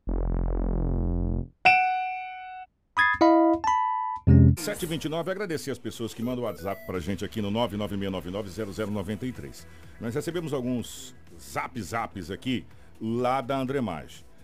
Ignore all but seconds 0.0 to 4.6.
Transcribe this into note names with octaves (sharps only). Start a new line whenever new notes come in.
F1
F#5 D7 E7
B5 D#6 G#6 A6 C7
E4 D#5 F5 B5
A5 B5
F2 C3 G#3 C#4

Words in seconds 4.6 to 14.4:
729, agradecer as pessoas que mandam o WhatsApp para a gente aqui no 996990093. Nós recebemos alguns zap zaps aqui lá da Andremage.